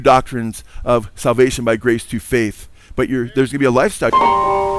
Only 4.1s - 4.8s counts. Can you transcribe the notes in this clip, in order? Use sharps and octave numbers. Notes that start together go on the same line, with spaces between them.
C6
G3 A#5 C#6
G3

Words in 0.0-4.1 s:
doctrines of salvation by grace through faith. But there's going to be a lifestyle.